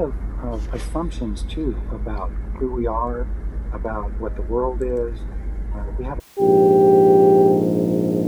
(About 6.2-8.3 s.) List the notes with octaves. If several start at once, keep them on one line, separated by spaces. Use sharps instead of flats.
A#1 G#2 F3 G4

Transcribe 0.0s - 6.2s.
of, of assumptions too about who we are, about what the world is. Uh, we have